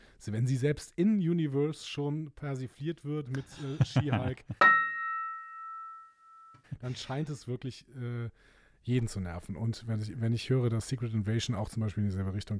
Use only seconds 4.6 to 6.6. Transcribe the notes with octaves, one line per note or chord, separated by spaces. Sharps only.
E6 A#6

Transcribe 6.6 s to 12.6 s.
dann scheint es wirklich äh, jeden zu nerven. Und wenn ich, wenn ich höre, dass Secret Invasion auch zum Beispiel in dieselbe Richtung